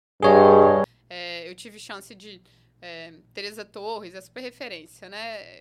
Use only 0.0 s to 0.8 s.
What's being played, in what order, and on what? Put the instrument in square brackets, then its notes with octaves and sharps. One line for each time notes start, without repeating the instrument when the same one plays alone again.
[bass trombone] G2 [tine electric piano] G#4 C#5 D#5